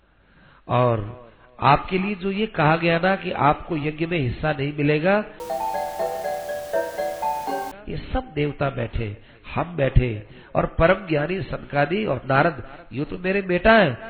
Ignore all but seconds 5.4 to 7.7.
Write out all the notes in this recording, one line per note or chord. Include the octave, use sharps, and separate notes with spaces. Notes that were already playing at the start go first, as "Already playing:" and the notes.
Already playing: E4 B4
E5 G5
A5
G5
D5 F#5
F#4 B4 E5 G5
E5
D5 F#5
D5
E4 B4 C#5 E5
D5 F#5
F#5 A5
C#4 G4 C#5 G5 B5